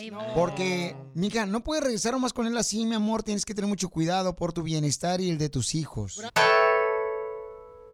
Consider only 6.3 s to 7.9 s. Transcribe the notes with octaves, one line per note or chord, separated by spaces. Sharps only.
A4 B4 C#5 E5 G5 A5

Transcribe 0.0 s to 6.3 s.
Porque, mija, no puedes regresar más con él así, mi amor. Tienes que tener mucho cuidado por tu bienestar y el de tus hijos.